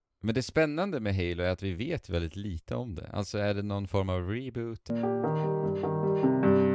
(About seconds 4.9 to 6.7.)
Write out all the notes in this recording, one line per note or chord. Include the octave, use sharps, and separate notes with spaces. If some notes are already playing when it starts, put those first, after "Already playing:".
Already playing: A#2 A#3
G4
D#3
G3
G2
D#3
G3
C3
G2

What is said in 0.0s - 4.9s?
Men det spännande med Halo är att vi vet väldigt lite om det. Alltså är det någon form av reboot?